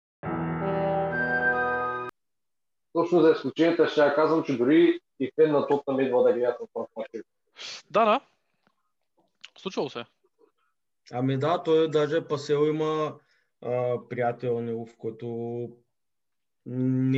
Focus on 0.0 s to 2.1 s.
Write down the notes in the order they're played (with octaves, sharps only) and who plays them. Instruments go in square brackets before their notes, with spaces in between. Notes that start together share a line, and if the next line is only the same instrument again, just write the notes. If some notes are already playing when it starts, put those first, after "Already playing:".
[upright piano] E1 B1 E3
[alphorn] G3
[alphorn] B2 [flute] G6
[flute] D#6